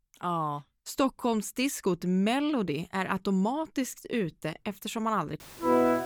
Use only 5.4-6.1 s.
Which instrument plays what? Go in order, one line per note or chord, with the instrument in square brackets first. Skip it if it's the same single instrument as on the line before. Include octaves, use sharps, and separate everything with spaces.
[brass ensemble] B2 B3 E4